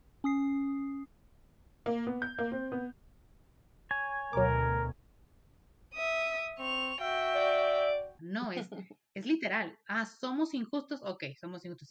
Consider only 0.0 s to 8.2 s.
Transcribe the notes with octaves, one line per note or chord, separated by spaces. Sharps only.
C#4 D#6 C7
A#3
B3
G6
A#3
C4
B3
C#5 G#5
D2 B2 F#3 A#4 D6
E5 D#6
C4 C#6 F7
F#4 E5 G5
D5